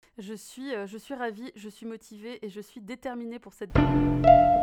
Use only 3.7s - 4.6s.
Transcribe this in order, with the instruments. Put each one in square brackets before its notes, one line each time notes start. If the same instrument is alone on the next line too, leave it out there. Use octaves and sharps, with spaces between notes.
[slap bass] F1 A2 D4
[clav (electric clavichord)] E5 F5